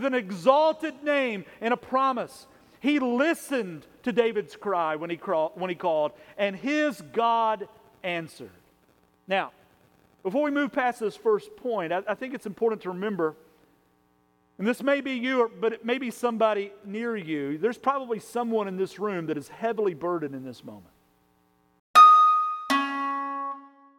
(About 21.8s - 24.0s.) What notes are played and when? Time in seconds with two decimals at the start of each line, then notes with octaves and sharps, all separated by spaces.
21.95 D#6
22.70 C#4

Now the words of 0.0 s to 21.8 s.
an exalted name and a promise. He listened to David's cry when he, when he called, and his God answered. Now, before we move past this first point, I, I think it's important to remember, and this may be you, but it may be somebody near you. There's probably someone in this room that is heavily burdened in this moment.